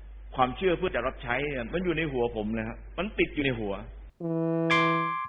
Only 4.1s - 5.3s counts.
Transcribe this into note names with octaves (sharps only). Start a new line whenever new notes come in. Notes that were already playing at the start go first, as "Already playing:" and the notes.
E3
C6 D6 G#6